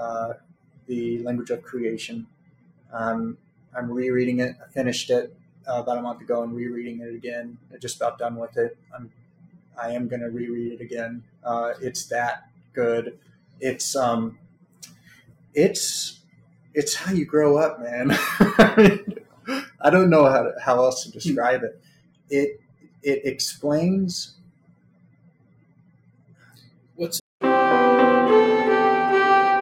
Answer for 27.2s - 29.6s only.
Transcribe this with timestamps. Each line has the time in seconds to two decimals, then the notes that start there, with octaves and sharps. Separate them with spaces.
27.43 C4 G4
27.71 B3
27.99 C4
28.27 A4
28.69 G4
29.11 G4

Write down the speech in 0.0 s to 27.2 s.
uh, The Language of Creation. Um, I'm rereading it. I finished it uh, about a month ago and rereading it again. I'm just about done with it. I'm I am going to reread it again. Uh, it's that good. It's um, it's it's how you grow up, man. I don't know how to, how else to describe it. It it explains What's